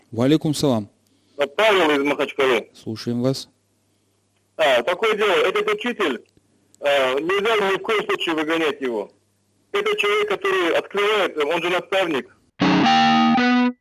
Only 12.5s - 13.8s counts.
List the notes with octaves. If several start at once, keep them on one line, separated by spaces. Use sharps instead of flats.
F#3 C#4 D#4 G#4
A#3 G5
B3 B4